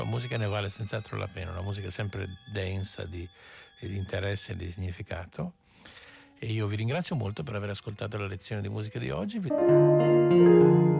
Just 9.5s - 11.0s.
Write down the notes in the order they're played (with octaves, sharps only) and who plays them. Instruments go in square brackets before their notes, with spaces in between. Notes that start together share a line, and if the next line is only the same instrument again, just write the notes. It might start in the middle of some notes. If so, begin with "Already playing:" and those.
Already playing: [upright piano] D4 D#4
F4
[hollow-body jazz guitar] D3 [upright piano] D#4
[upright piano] D#4
[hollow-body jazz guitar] A#3 [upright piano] F4
[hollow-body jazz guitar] F3
[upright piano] A#4
G#4
[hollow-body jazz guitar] D3